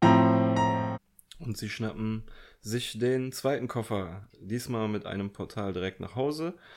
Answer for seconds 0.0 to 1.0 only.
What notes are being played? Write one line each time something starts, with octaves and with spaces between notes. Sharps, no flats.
A2 F3 C4 A#5
A#5